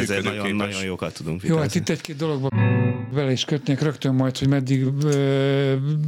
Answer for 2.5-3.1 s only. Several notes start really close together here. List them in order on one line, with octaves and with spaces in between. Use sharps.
A2 F#3 B3 C3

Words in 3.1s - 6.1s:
bele is kötnék rögtön majd, hogy meddig ö,